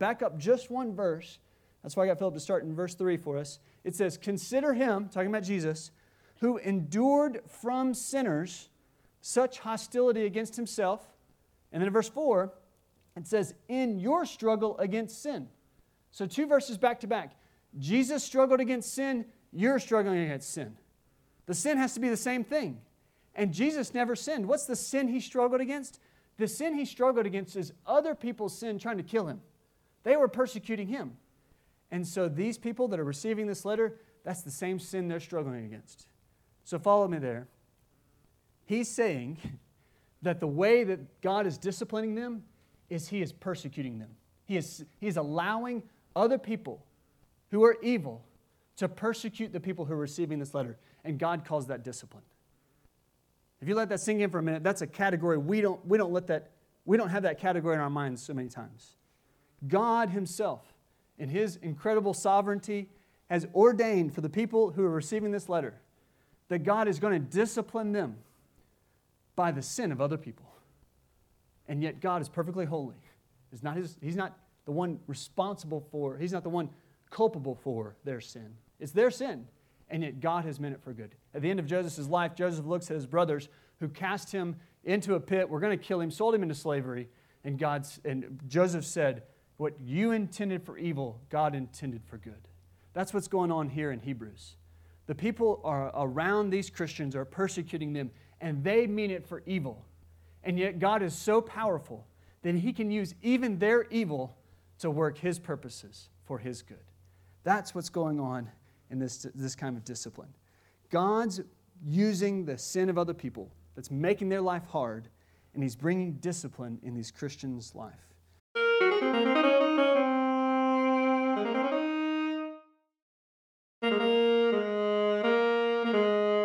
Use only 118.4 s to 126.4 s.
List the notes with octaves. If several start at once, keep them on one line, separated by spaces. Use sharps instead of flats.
A#4
F#4
G#4
C4
A#3
C4
D#4
C#4
D#4
C#4
C4
G#3
A#3
C4
C#4
D#4
A#3
G#3
A#3
G#3
A#3
A#3
G#3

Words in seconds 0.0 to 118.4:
Back up just one verse. That's why I got Philip to start in verse 3 for us. It says, Consider him, talking about Jesus, who endured from sinners such hostility against himself. And then in verse 4, it says, In your struggle against sin. So two verses back to back. Jesus struggled against sin, you're struggling against sin. The sin has to be the same thing. And Jesus never sinned. What's the sin he struggled against? The sin he struggled against is other people's sin trying to kill him. They were persecuting him. And so these people that are receiving this letter, that's the same sin they're struggling against. So follow me there. He's saying that the way that God is disciplining them is he is persecuting them. He is, he is allowing other people who are evil to persecute the people who are receiving this letter. And God calls that discipline. If you let that sink in for a minute, that's a category we don't, we don't let that, we don't have that category in our minds so many times. God Himself, in His incredible sovereignty, has ordained for the people who are receiving this letter that God is going to discipline them by the sin of other people. And yet God is perfectly holy. Not, his, he's not the one responsible for, He's not the one culpable for their sin. It's their sin, and yet God has meant it for good. At the end of Joseph's life, Joseph looks at his brothers who cast him into a pit. We're going to kill him, sold him into slavery. And, God's, and Joseph said, What you intended for evil, God intended for good. That's what's going on here in Hebrews. The people are around these Christians are persecuting them, and they mean it for evil. And yet, God is so powerful that He can use even their evil to work His purposes for His good. That's what's going on in this, this kind of discipline. God's using the sin of other people that's making their life hard, and He's bringing discipline in these Christians' life.